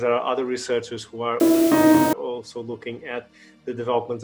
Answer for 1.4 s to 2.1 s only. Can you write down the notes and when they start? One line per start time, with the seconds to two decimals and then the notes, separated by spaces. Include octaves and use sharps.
1.41 E4
1.72 D#4
1.94 D#4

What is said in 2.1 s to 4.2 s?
also looking at the developments